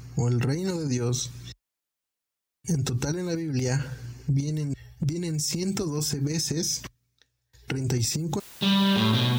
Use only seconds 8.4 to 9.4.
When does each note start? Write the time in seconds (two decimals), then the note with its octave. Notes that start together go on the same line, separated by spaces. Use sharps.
8.62 G3
8.96 A2
9.14 B2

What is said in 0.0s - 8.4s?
o el reino de Dios, en total en la Biblia, vienen, vienen 112 veces 35